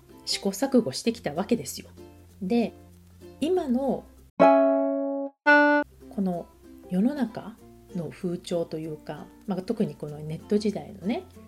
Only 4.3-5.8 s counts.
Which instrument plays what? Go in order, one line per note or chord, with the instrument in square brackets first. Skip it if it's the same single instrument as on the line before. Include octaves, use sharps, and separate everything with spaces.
[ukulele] C#4 E5 G#5
[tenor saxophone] D4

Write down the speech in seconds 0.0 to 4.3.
試行錯誤してきたわけですよ。で今の